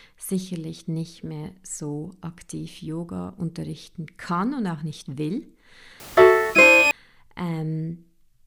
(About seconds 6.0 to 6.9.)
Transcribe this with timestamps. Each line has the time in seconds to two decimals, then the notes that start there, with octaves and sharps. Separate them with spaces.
6.17 F#4 A4 E5
6.56 D4 E4 C5 D#7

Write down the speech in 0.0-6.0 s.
sicherlich nicht mehr so aktiv Yoga unterrichten kann und auch nicht will.